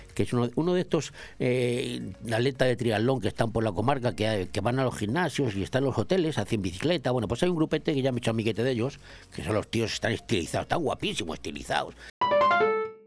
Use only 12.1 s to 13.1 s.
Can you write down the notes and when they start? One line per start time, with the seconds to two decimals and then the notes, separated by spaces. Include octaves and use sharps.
12.21 B5
12.31 D5
12.41 C6
12.51 F5
12.60 A4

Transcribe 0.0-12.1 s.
que es uno, de estos eh, atletas de triatlón que están por la comarca, que, que van a los gimnasios y están en los hoteles, hacen bicicleta. Bueno, pues hay un grupete que ya me he hecho amiguete de ellos, que son los tíos, están estilizados, están guapísimos, estilizados,